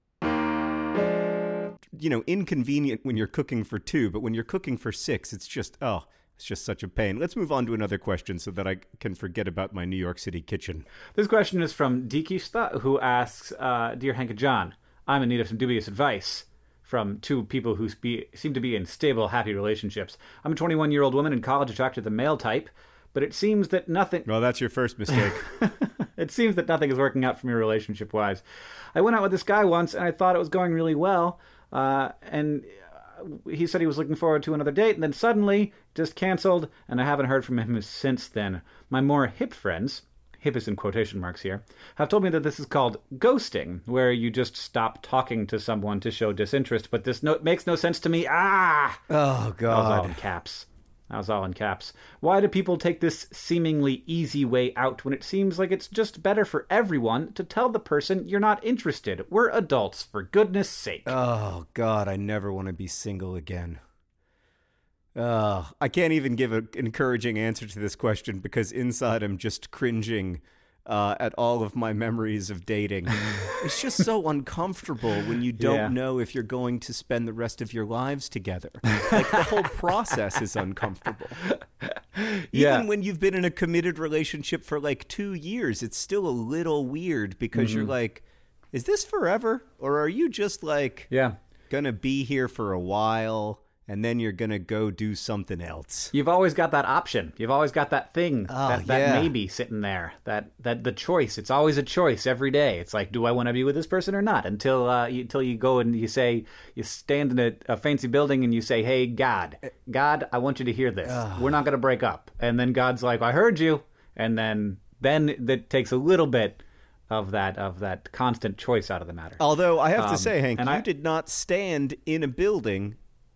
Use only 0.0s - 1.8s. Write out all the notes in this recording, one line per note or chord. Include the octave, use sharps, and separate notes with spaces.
D#2 D#3 A#3
F3 G#3 D4